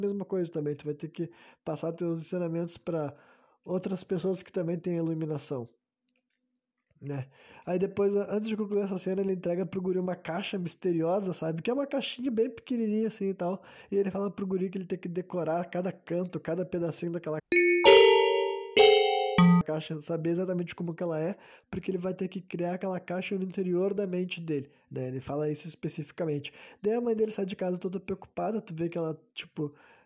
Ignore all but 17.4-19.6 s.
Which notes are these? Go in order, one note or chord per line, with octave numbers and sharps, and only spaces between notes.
F4 C#7
G4 A4 A#4 C#5 A5 A#5
G#4 A4 C5 F#5 G5
F3